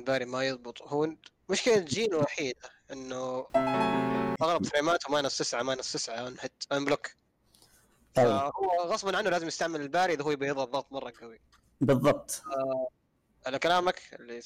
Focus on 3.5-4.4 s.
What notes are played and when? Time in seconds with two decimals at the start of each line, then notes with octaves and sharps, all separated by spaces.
3.54 C3 E5
3.67 G#5
3.73 F#3 A3
3.80 G#5
3.93 C3
4.10 F#3 A3